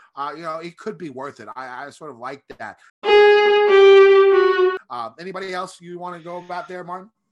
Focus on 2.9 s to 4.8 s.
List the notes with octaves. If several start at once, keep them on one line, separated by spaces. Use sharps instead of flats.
G#4
G4
F#4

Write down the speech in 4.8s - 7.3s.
Uh, else you want to go about there, Martin?